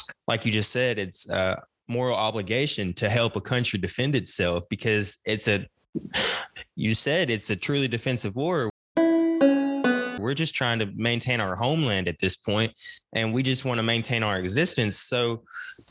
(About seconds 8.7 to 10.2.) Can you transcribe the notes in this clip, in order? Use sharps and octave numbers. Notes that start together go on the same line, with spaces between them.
E4
C#4
B3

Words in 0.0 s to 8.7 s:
like you just said, it's a moral obligation to help a country defend itself because it's a you said it's a truly defensive war.